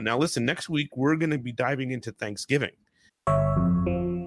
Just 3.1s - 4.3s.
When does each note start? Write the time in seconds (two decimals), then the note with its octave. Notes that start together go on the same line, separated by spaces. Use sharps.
3.27 G1 C#5 E5
3.57 F2
3.86 F3